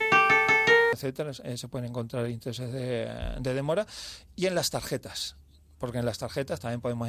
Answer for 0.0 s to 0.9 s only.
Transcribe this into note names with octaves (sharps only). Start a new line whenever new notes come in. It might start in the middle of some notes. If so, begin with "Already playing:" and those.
Already playing: A4
G4
A4
A4
A#4